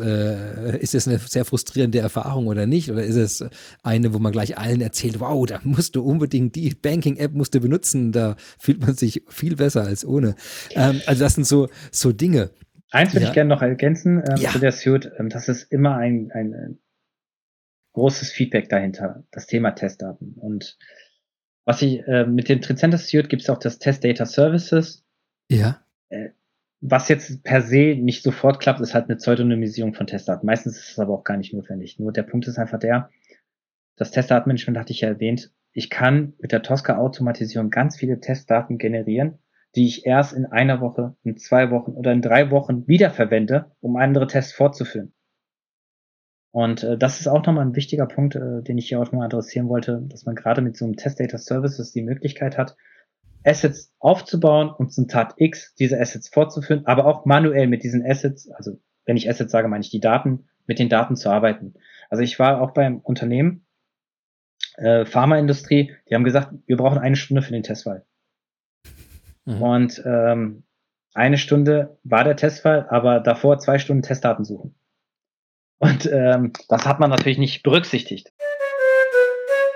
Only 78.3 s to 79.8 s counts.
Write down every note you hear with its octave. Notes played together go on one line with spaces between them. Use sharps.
D5
C#5
C5
B4
C#5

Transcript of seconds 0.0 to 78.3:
Äh, ist es eine sehr frustrierende Erfahrung oder nicht? Oder ist es eine, wo man gleich allen erzählt, wow, da musst du unbedingt die Banking-App musst du benutzen, da fühlt man sich viel besser als ohne. Ähm, also das sind so, so Dinge. Eins würde ja. ich gerne noch ergänzen ähm, ja. zu der Suite. Ähm, das ist immer ein, ein großes Feedback dahinter, das Thema Testdaten. Und was ich äh, mit dem Tricentis Suite gibt es auch das Test Data Services. Ja. Äh, was jetzt per se nicht sofort klappt, ist halt eine Pseudonymisierung von Testdaten. Meistens ist es aber auch gar nicht notwendig. Nur der Punkt ist einfach der, das Testdatenmanagement hatte ich ja erwähnt, ich kann mit der Tosca-Automatisierung ganz viele Testdaten generieren, die ich erst in einer Woche, in zwei Wochen oder in drei Wochen wiederverwende, um andere Tests fortzuführen. Und äh, das ist auch nochmal ein wichtiger Punkt, äh, den ich hier auch mal adressieren wollte, dass man gerade mit so einem Test Data Services die Möglichkeit hat, Assets aufzubauen und zum Tat X diese Assets fortzuführen, aber auch manuell mit diesen Assets, also wenn ich Assets sage, meine ich die Daten, mit den Daten zu arbeiten. Also ich war auch beim Unternehmen, äh, Pharmaindustrie, die haben gesagt, wir brauchen eine Stunde für den Testfall. Mhm. Und ähm, eine Stunde war der Testfall, aber davor zwei Stunden Testdaten suchen. Und ähm, das hat man natürlich nicht berücksichtigt.